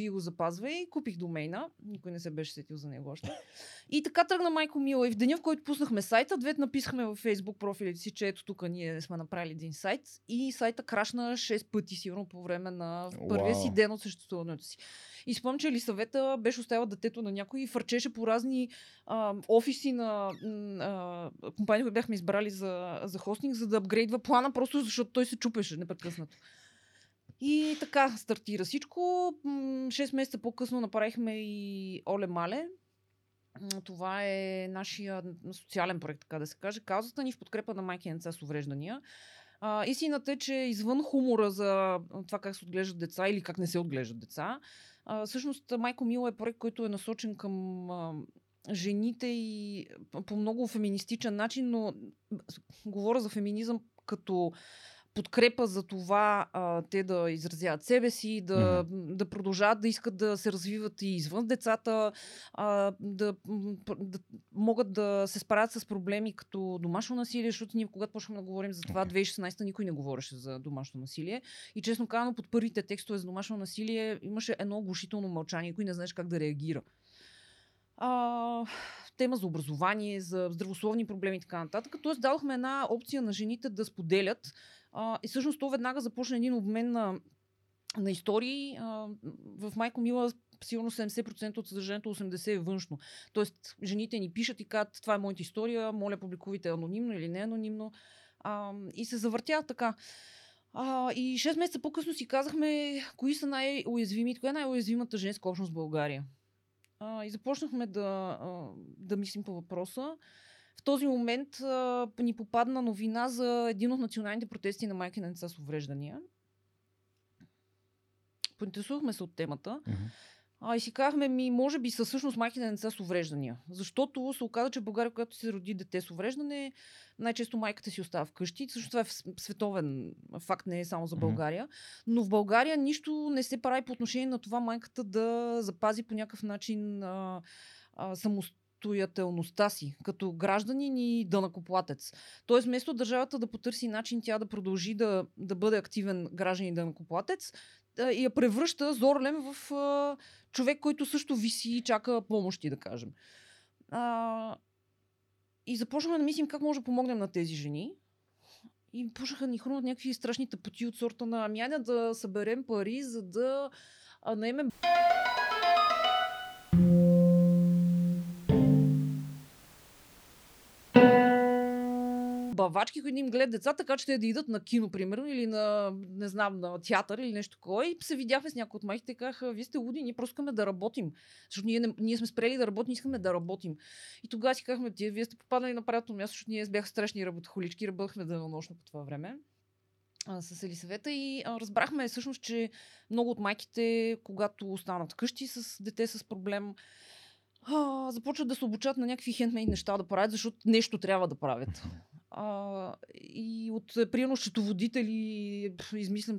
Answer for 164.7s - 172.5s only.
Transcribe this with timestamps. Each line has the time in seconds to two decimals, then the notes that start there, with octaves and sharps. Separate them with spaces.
164.83 F4
164.95 F5
165.10 F#5
165.25 B5
165.37 G#5
165.51 A4
165.62 F4
165.76 D#6
165.90 E5
166.04 F#5
166.73 F3
168.49 D3 G3 A3 C4
170.96 B3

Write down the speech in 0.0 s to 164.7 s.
и го запазва и купих домейна. Никой не се беше сетил за него още. И така тръгна майко Мила. И в деня, в който пуснахме сайта, двете написахме във Facebook профилите си, че ето тук ние сме направили един сайт. И сайта крашна 6 пъти, сигурно по време на първия си ден от съществуването си. И спомням, че Елисавета беше оставила детето на някой и фърчеше по разни а, офиси на а, компании, които бяхме избрали за, за хостинг, за да апгрейдва плана, просто защото той се чупеше непрекъснато. И така стартира всичко. 6 месеца по-късно направихме и Оле Мале. Това е нашия социален проект, така да се каже. Казата ни в подкрепа на майки деца с увреждания. А, истината е, че извън хумора за това как се отглеждат деца или как не се отглеждат деца, а, всъщност Майко Мило е проект, който е насочен към а, жените и по много феминистичен начин, но говоря за феминизъм като подкрепа за това а, те да изразяват себе си, да, mm-hmm. да продължават да искат да се развиват и извън децата, а, да, да могат да се справят с проблеми като домашно насилие, защото ние когато почнахме да говорим за това, 2016 никой не говореше за домашно насилие. И честно казано, под първите текстове за домашно насилие имаше едно оглушително мълчание, кой не знаеш как да реагира. А, тема за образование, за здравословни проблеми и така нататък. Тоест дадохме една опция на жените да споделят а, и всъщност то веднага започна един обмен на, на истории. А, в Майко Мила сигурно 70% от съдържанието, 80% е външно. Тоест, жените ни пишат и казват, това е моята история, моля публикувайте анонимно или не анонимно. А, и се завъртяват така. А, и 6 месеца по-късно си казахме, кои са най-уязвимите, коя е най-уязвимата женска общност в България. А, и започнахме да, а, да мислим по въпроса. Този момент а, ни попадна новина за един от националните протести на майки на деца с увреждания. Поинтересувахме се от темата. Uh-huh. А, и си казахме, ми, може би са всъщност майки на деца с увреждания. Защото се оказа, че в България, когато се роди дете с увреждане, най-често майката си остава вкъщи. Също това е световен факт, не е само за България. Но в България нищо не се прави по отношение на това майката да запази по някакъв начин а, а, самостоятелност самостоятелността си като гражданин и дънакоплатец. Тоест, вместо държавата да потърси начин тя да продължи да, да бъде активен гражданин и дънакоплатец, и я превръща Зорлем в а, човек, който също виси и чака помощи, да кажем. А, и започваме да мислим как може да помогнем на тези жени. И почнаха ни хрумват някакви страшни тъпоти от сорта на ами да съберем пари, за да наемем